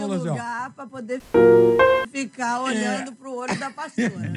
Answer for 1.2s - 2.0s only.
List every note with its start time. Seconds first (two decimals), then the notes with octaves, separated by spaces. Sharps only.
1.34 A#2 F#3 A#3 A#4
1.79 C5